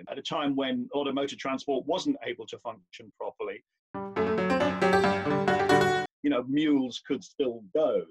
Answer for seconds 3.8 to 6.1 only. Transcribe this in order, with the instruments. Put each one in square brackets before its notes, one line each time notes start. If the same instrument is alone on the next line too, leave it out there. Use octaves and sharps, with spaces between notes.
[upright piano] G3
F#2 A3
A3
F#3
C4
F#2 D4
F#3 G4
G4
G2
D3
G3
G2 F#4
G4
D3 G3 F#4
F#4